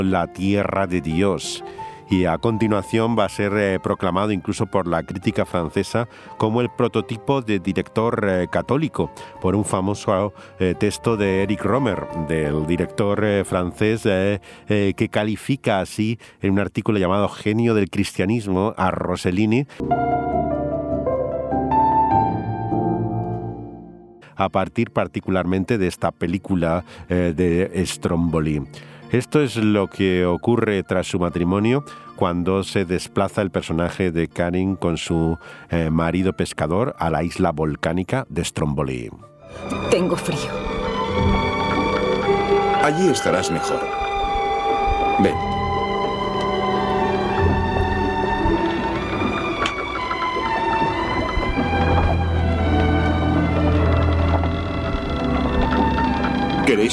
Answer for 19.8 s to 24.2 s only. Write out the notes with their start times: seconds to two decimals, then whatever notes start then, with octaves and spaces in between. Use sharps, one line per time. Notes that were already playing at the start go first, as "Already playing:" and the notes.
Already playing: D2 C3 G3 A#3
19.91 F5
20.11 F5
20.31 D2 C3 G3 A#3 E5
20.51 D5
20.71 E5
20.91 D2 C3 G3 C4 E5
21.06 C5
21.11 D5
21.32 E5
21.51 D2 C3 G3 C4 G5
21.71 A5
21.92 A5
22.11 A#1 A2 F3 G5
22.71 A#1 A2 F3